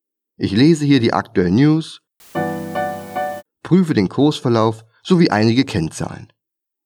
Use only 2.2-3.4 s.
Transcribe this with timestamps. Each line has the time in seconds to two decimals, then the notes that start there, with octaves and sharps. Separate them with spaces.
2.35 G2 E3 B3 D5 F#5
2.75 D5 F#5
3.16 D5 F#5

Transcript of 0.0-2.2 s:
Ich lese hier die aktuellen News,